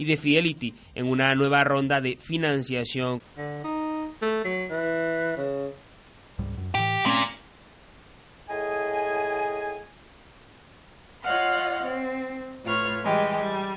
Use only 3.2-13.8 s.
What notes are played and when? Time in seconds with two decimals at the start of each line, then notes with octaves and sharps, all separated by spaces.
3.37 D3
3.64 D#4
4.22 A3
4.45 F#3
4.70 E3
5.37 C#3
6.39 C#2 G#2 G3
6.58 F#2
6.75 A2 E3 G4
7.06 A#2 A3 C4 C#4
8.49 A2 G#4 D#5 G#5
11.23 F4 C#5 D#5 F5 F#5 C6
11.82 C4
12.64 A2 F4 B4 C#5 C#6 F6
13.02 E3 G3 G#3 G4
13.40 G3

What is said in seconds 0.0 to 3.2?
de Fidelity Fidelity en una nueva ronda de financiación.